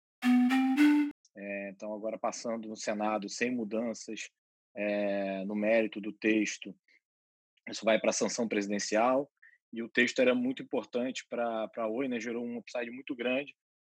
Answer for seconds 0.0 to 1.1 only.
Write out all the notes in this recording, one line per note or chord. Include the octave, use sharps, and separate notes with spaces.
B3
C4
D4